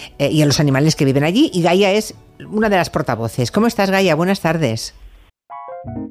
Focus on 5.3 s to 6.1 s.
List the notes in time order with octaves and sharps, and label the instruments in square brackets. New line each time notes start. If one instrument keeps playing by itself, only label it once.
[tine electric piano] F5 G#5 B5 C#6
C5 F5
C2 G2 B2 A#3 E5 F#5
A3 C4 D#4 A#4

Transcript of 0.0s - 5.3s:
eh, y a los animales que viven allí. Y Gaia es una de las portavoces. ¿Cómo estás, Gaia? Buenas tardes.